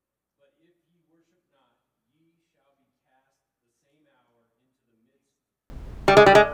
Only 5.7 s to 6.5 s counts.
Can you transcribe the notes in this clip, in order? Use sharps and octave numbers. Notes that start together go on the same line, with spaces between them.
G3
G#3
G3
G#3